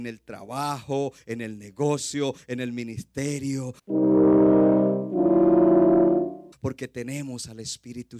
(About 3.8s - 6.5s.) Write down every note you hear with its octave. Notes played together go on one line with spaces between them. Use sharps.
C3 G3 D#4 A#4
D#2 F#3 D4 E4 F4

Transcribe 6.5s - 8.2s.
porque tenemos al Espíritu